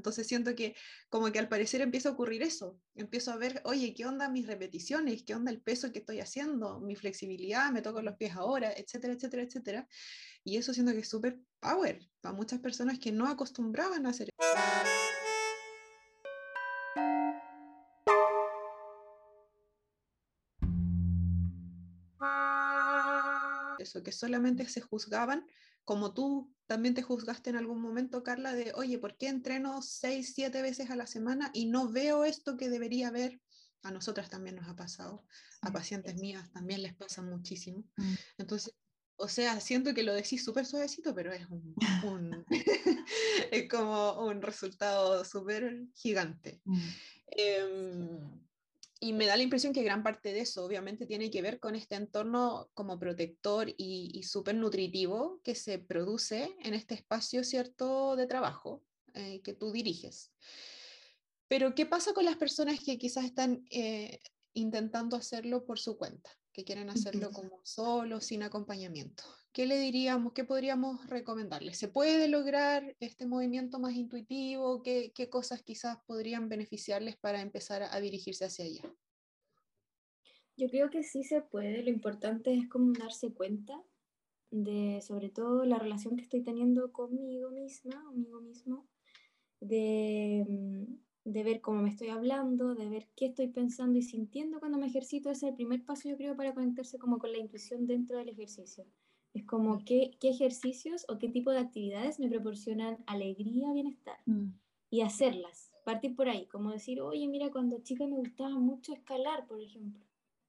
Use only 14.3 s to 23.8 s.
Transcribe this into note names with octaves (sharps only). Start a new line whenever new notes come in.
E4 B4 E5
G3 G#3 F#4
A4 C#5
A4
C#5
C#5 B5 G6
D4 F5 F#5 A#5
G#4 D#5 A5 C6 D6
F2
C#4 D#6 F6 F#6